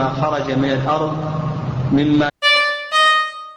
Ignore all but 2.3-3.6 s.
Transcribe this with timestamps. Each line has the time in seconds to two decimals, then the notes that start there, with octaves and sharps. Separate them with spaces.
2.43 D5
2.92 D#5